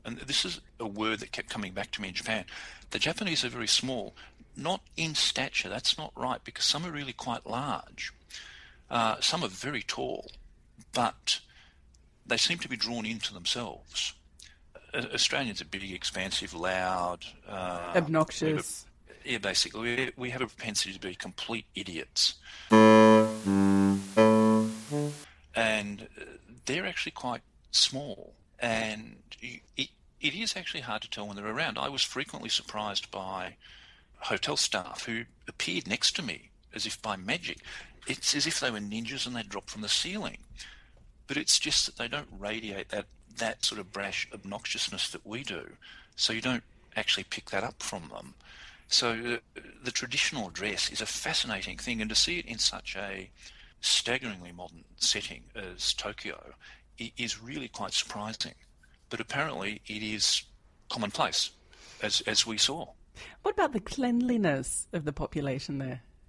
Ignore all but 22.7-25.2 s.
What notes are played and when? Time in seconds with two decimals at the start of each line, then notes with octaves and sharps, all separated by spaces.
22.72 A2
23.45 G2
24.17 A2
24.90 D3